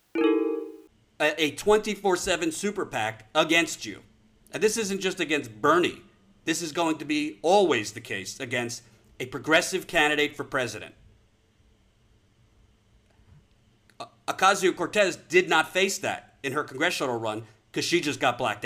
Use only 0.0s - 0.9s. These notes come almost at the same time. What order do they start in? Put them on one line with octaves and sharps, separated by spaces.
E4 A#4 D#4 A4 G4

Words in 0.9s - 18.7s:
a 24 7 super PAC against you. And this isn't just against Bernie, this is going to be always the case against a progressive candidate for president. Ocasio Cortez did not face that in her congressional run because she just got blacked